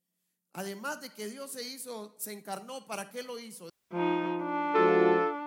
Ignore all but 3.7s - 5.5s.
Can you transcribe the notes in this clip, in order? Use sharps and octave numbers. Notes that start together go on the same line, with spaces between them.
F3 D#4
D4
F3 G#3 F4 F#4 A4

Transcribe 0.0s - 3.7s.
Además de que Dios se hizo, se encarnó, ¿para qué lo hizo?